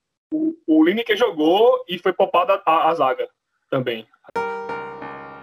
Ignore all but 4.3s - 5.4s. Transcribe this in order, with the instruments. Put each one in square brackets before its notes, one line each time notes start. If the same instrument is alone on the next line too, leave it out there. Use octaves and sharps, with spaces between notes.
[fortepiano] G3 A#4
C#2 A#4
C#2